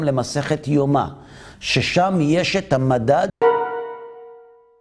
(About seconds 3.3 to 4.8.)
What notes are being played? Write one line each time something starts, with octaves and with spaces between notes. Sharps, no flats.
A#4 F#5 B5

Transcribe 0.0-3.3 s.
למסכת יומא, ששם יש את המדד